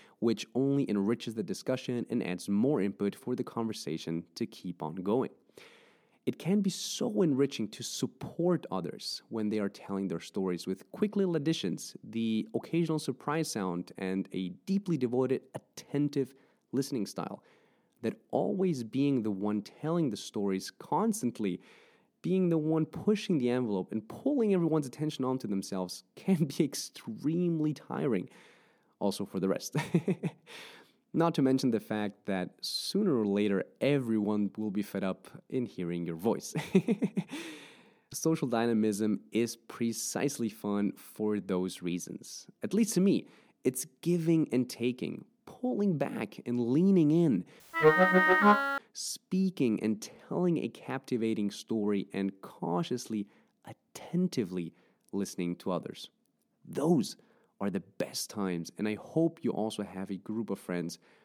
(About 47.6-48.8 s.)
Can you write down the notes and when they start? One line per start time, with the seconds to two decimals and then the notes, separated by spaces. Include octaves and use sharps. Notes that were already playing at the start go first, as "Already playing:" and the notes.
47.75 E4
47.83 D#3 D#4
47.98 F#3
48.12 F#3 D#4
48.27 F#3
48.42 G#3 C#4